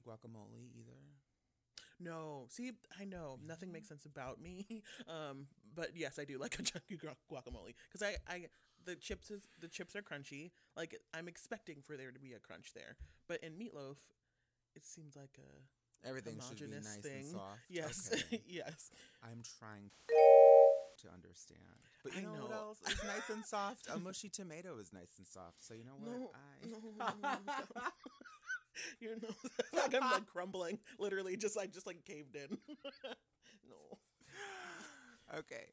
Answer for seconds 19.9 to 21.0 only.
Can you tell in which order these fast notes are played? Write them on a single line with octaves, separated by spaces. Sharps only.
A#4 D#5 G5 C#5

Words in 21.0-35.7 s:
to understand. But you I know, what else is nice and soft? A mushy tomato is nice and soft. So you know what? No, I no, no. You're no, like I'm like crumbling. Literally, just like just like caved in. no. Okay.